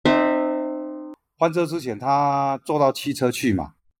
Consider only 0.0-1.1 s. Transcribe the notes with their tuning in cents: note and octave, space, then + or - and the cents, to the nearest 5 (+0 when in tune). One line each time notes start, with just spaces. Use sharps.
C4 +0 D#4 -35 E5 -10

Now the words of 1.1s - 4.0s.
翻车之前他坐到七车去嘛？